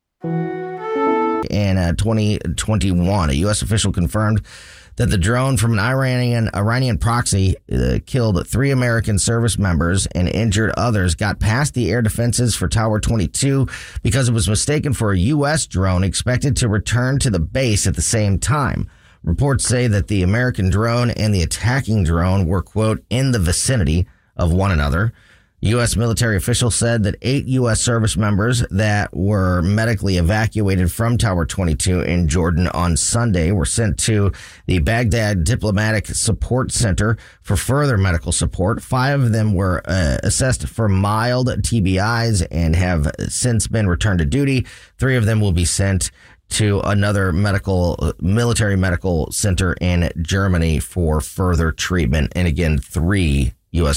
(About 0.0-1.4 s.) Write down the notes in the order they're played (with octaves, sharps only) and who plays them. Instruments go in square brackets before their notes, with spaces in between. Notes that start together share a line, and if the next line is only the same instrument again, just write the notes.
[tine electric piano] E3 [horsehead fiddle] F#4
[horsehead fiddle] A4
[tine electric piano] C#4
B3 E4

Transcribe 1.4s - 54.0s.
in uh, 2021. A U.S. official confirmed that the drone from an Iranian Iranian proxy uh, killed three American service members and injured others. Got past the air defenses for Tower 22 because it was mistaken for a U.S. drone expected to return to the base at the same time. Reports say that the American drone and the attacking drone were, quote, in the vicinity of one another. U.S. military officials said that eight U.S. service members that were medically evacuated from Tower 22 in Jordan on Sunday were sent to the Baghdad Diplomatic Support Center for further medical support. Five of them were uh, assessed for mild TBIs and have since been returned to duty. Three of them will be sent to another medical military medical center in Germany for further treatment. And again, three U.S.